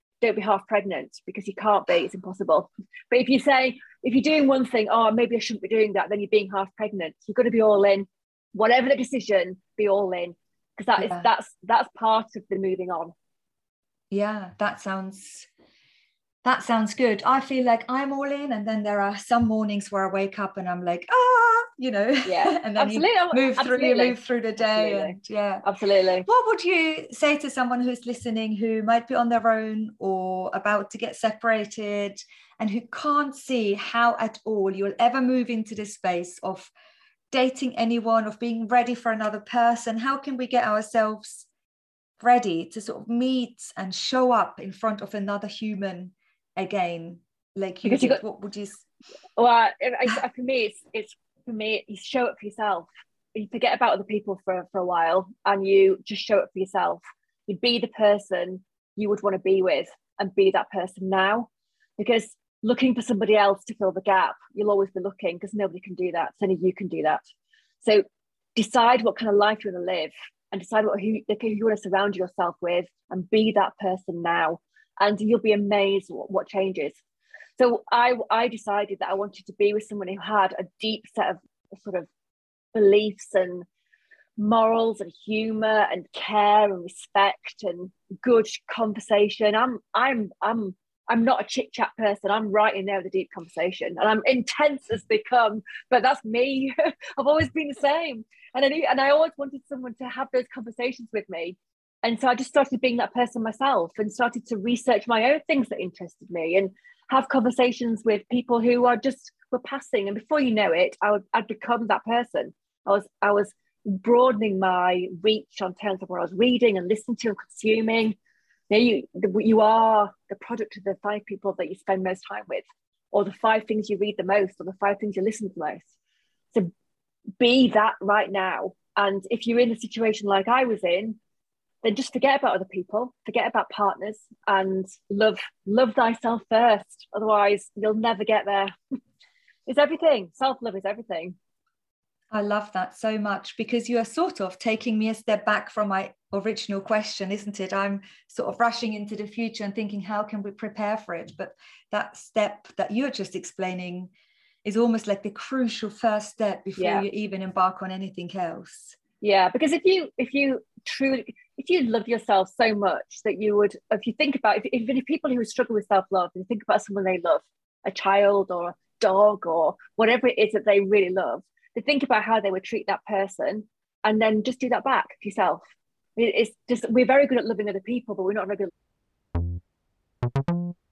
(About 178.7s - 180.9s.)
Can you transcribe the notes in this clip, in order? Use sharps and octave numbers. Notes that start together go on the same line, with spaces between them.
F2
B2
C#3
F3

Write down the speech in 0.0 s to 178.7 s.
don't be half pregnant because you can't be, it's impossible. But if you say, if you're doing one thing, oh, maybe I shouldn't be doing that, then you're being half pregnant. You've got to be all in. Whatever the decision, be all in. Because that yeah. is that's that's part of the moving on. Yeah, that sounds that sounds good. I feel like I'm all in, and then there are some mornings where I wake up and I'm like, ah, you know, yeah, and then absolutely. you move absolutely. through, you move through the day, absolutely. and yeah, absolutely. What would you say to someone who's listening who might be on their own or about to get separated, and who can't see how at all you'll ever move into this space of dating anyone, of being ready for another person? How can we get ourselves ready to sort of meet and show up in front of another human? Again like you, you got, what would you well I, I, for me it's it's for me you show it for yourself you forget about other people for, for a while and you just show it for yourself you be the person you would want to be with and be that person now because looking for somebody else to fill the gap. You'll always be looking because nobody can do that. only you can do that. So decide what kind of life you want to live and decide what who, who you want to surround yourself with and be that person now. And you'll be amazed what, what changes. So I I decided that I wanted to be with someone who had a deep set of sort of beliefs and morals and humor and care and respect and good conversation. I'm I'm I'm I'm not a chit chat person. I'm right in there with a deep conversation, and I'm intense as they come. But that's me. I've always been the same, and I and I always wanted someone to have those conversations with me. And so I just started being that person myself, and started to research my own things that interested me, and have conversations with people who are just were passing. And before you know it, I would I'd become that person. I was I was broadening my reach on terms of what I was reading and listening to and consuming. You, know, you, you are the product of the five people that you spend most time with, or the five things you read the most, or the five things you listen to the most. So be that right now. And if you're in a situation like I was in, then just forget about other people, forget about partners, and love love thyself first. Otherwise, you'll never get there. it's everything. Self love is everything. I love that so much because you are sort of taking me a step back from my original question, isn't it? I'm sort of rushing into the future and thinking, how can we prepare for it? But that step that you're just explaining is almost like the crucial first step before yeah. you even embark on anything else. Yeah, because if you if you truly if you love yourself so much that you would if you think about if, if people who struggle with self-love and think about someone they love, a child or a dog or whatever it is that they really love, to think about how they would treat that person and then just do that back to yourself. It's just we're very good at loving other people, but we're not very good at